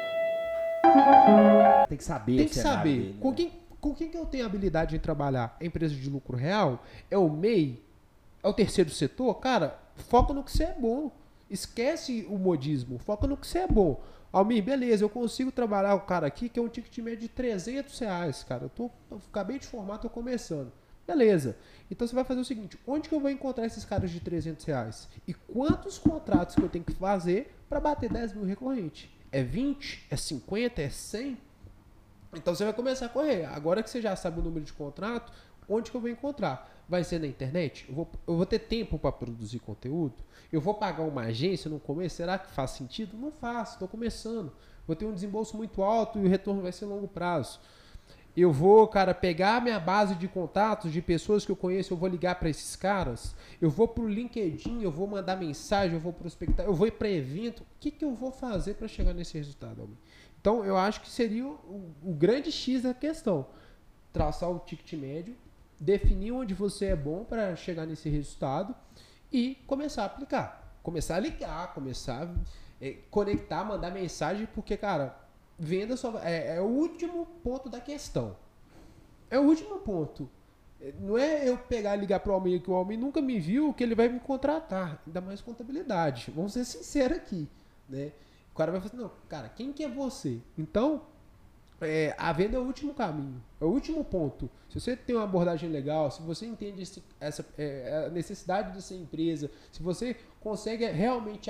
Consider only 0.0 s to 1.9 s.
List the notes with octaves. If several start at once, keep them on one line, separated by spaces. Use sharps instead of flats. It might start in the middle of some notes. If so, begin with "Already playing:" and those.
Already playing: E5
E4 G5
C#4
G#5
C#4
G5
G#3 E5
C#5
E5
F5
G5
G#5